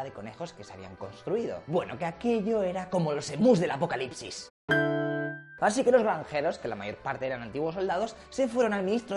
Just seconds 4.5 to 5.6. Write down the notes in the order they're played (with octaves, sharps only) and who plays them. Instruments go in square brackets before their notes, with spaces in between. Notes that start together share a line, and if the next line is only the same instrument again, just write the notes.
[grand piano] D3 E4 G6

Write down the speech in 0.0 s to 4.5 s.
de conejos que se habían construido. Bueno, que aquello era como los emus del apocalipsis.